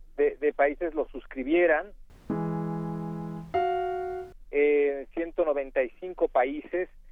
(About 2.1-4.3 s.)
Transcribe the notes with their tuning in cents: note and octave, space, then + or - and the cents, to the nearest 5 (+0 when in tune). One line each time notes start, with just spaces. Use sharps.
E3 +0 G#3 +0
F#4 +0 F5 +0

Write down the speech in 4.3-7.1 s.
eh, 195 países